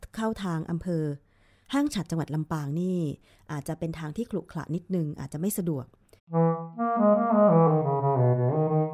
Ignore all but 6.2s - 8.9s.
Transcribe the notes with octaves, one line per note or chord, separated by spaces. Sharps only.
E3
A#3
G#3
A#3
G#3
E3
D#3
C#3
C#3
B2
B2
D#3
D#3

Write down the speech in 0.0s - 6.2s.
เข้าทางอำเภอห้างฉัดจังหวัดลำปางนี่อาจจะเป็นทางที่ขรุขระนิดนึง อาจจะไม่สะดวก